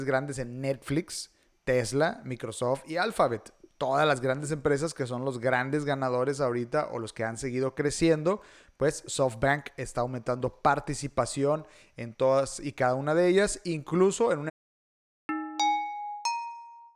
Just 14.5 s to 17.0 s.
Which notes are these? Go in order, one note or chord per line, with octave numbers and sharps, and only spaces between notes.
D#4
G#5
A#5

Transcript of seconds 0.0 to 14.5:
grandes en Netflix, Tesla, Microsoft y Alphabet. Todas las grandes empresas que son los grandes ganadores ahorita o los que han seguido creciendo, pues SoftBank está aumentando participación en todas y cada una de ellas, incluso en una